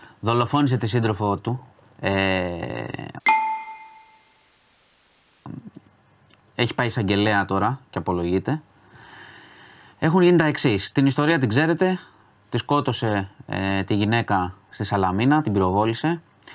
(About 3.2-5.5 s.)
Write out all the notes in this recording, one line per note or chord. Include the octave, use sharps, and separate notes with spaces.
A5 C7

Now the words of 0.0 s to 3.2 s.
δολοφόνησε τη σύντροφο του ε,